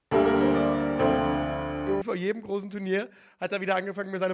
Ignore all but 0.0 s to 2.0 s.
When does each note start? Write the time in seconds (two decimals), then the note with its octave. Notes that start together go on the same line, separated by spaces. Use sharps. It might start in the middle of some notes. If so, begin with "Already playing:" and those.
0.11 D2 D3 G3 A#3 A4
0.25 A#4
0.41 C5
0.55 D5
0.99 D2 D3 F3 C4
1.87 G3